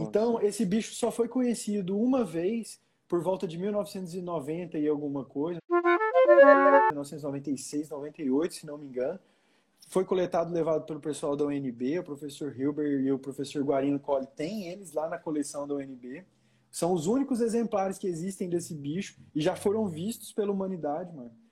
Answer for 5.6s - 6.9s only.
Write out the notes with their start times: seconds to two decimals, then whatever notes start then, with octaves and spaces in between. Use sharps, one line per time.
5.69 F4
5.83 F4 F#5
5.98 A4
6.12 C5 F5
6.26 F4 D5
6.36 C#5
6.41 C#4 D5
6.56 F#4
6.63 D5
6.69 A4 C#5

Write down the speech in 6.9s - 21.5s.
1996, 98, se não me engano. Foi coletado, levado pelo pessoal da UNB, o professor Hilber e o professor Guarino Colli tem eles lá na coleção da UNB. São os únicos exemplares que existem desse bicho e já foram vistos pela humanidade, mano.